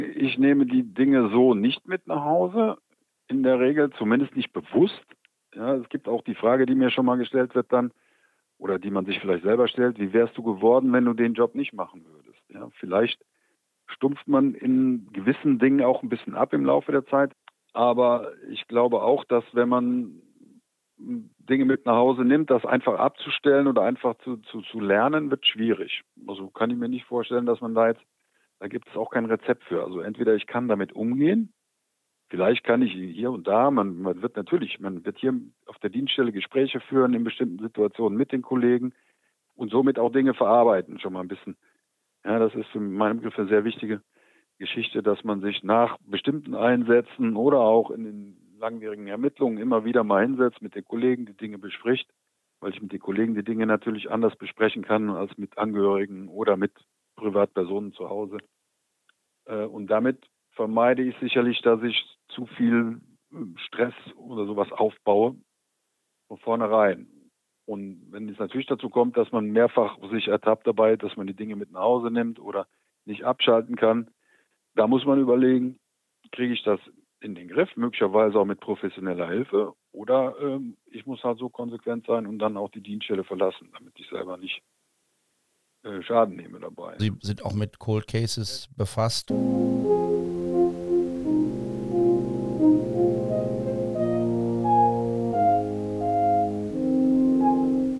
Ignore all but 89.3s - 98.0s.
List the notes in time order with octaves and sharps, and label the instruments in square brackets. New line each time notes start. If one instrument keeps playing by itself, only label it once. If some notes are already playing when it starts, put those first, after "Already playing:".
Already playing: [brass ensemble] A#2 G#3 C4
F4
F2 F3 C4 G#4
F4
F4
C2 A#2 G#3 C4 D#4
F4
C2 A#2 F3 G#3 C4 D#4
F4
D#5
C5
A#2 F3 A#3 D#5
G#5
G#2 G#3 C4 F5
F5
F2 D#3 C4
G#5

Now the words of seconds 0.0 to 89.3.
ich nehme die Dinge so nicht mit nach Hause. In der Regel zumindest nicht bewusst. Ja, es gibt auch die Frage, die mir schon mal gestellt wird dann, oder die man sich vielleicht selber stellt, wie wärst du geworden, wenn du den Job nicht machen würdest? Ja, vielleicht stumpft man in gewissen Dingen auch ein bisschen ab im Laufe der Zeit. Aber ich glaube auch, dass wenn man Dinge mit nach Hause nimmt, das einfach abzustellen oder einfach zu, zu, zu lernen, wird schwierig. Also kann ich mir nicht vorstellen, dass man da jetzt, da gibt es auch kein Rezept für. Also entweder ich kann damit umgehen, vielleicht kann ich hier und da, man, man wird natürlich, man wird hier auf der Dienststelle Gespräche führen in bestimmten Situationen mit den Kollegen und somit auch Dinge verarbeiten, schon mal ein bisschen ja, das ist für meinen Begriff eine sehr wichtige Geschichte, dass man sich nach bestimmten Einsätzen oder auch in den langwierigen Ermittlungen immer wieder mal hinsetzt, mit den Kollegen die Dinge bespricht, weil ich mit den Kollegen die Dinge natürlich anders besprechen kann als mit Angehörigen oder mit Privatpersonen zu Hause. Äh, und damit vermeide ich sicherlich, dass ich zu viel Stress oder sowas aufbaue von vornherein. Und wenn es natürlich dazu kommt, dass man mehrfach sich ertappt dabei, dass man die Dinge mit nach Hause nimmt oder nicht abschalten kann, da muss man überlegen, kriege ich das in den Griff, möglicherweise auch mit professioneller Hilfe, oder ähm, ich muss halt so konsequent sein und dann auch die Dienststelle verlassen, damit ich selber nicht Schaden nehme dabei. Sie sind auch mit Cold Cases befasst